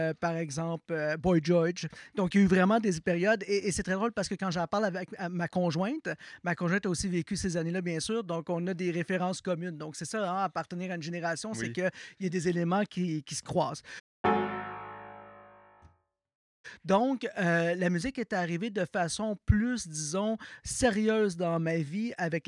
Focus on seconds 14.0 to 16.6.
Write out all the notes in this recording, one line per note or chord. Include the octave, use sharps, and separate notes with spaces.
G#1 G#2 F#3 A4 G#5